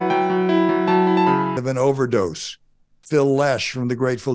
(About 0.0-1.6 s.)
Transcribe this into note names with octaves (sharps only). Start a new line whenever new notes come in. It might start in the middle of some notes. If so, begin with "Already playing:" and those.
Already playing: F#3 E4 B4 F#5
F#3 G5
F#3
E4
F#3
F#3 A5
E4
A5
C#3 B5